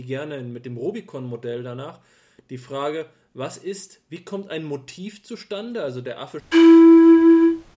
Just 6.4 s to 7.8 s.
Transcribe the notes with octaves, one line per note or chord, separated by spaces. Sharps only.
E4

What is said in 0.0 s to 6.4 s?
gerne mit dem Rubicon-Modell danach die Frage, was ist, wie kommt ein Motiv zustande? Also der Affe